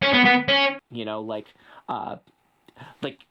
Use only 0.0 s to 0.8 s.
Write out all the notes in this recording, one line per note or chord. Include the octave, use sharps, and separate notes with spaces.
C#4
B3
B3
C#4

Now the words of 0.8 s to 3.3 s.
you know, like, uh, like